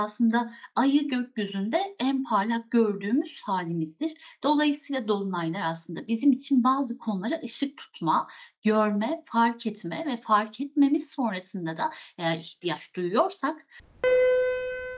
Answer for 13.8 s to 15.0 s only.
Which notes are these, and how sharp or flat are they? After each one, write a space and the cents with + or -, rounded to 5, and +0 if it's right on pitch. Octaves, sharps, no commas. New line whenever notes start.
B4 +40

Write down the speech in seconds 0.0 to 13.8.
aslında ayı gökyüzünde en parlak gördüğümüz halimizdir. Dolayısıyla dolunaylar aslında bizim için bazı konulara ışık tutma, görme, fark etme ve fark etmemiz sonrasında da eğer ihtiyaç duyuyorsak